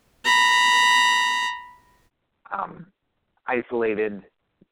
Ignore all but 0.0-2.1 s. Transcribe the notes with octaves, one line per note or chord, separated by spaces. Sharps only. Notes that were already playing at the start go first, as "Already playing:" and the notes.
A#5 B5